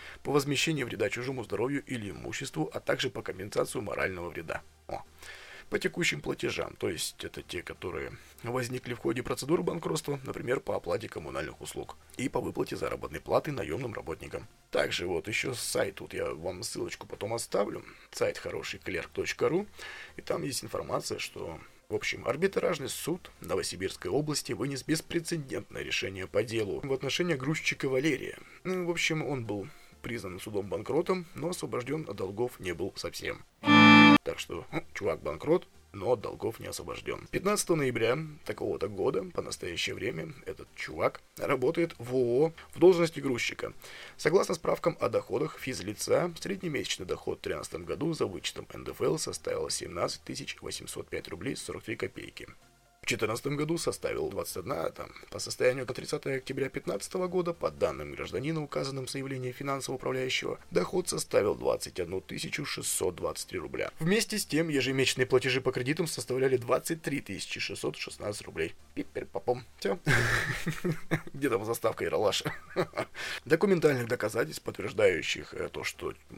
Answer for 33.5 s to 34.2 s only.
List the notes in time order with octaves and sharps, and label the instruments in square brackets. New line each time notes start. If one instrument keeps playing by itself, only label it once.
[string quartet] A2 E3 D4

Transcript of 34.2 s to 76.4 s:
Так что, чувак банкрот, но от долгов не освобожден. 15 ноября такого-то года, по настоящее время, этот чувак работает в ООО в должности грузчика. Согласно справкам о доходах физлица, среднемесячный доход в 2013 году за вычетом НДФЛ составил 17 805 рублей 43 копейки. В 2014 году составил 21, там, по состоянию по 30 октября 2015 года, по данным гражданина, указанным в заявлении финансового управляющего, доход составил 21 623 рубля. Вместе с тем, ежемесячные платежи по кредитам составляли 23 616 рублей. Пипер попом. Все. Где там заставка Иралаша? Документальных доказательств, подтверждающих э, то, что